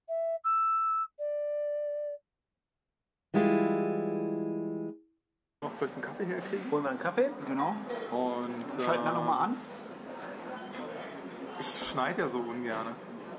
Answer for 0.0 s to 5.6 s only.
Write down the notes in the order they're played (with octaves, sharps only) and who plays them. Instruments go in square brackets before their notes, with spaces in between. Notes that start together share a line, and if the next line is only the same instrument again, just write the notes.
[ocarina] E5
E6
D5
[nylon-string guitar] E3 G3 G#3 E4 F4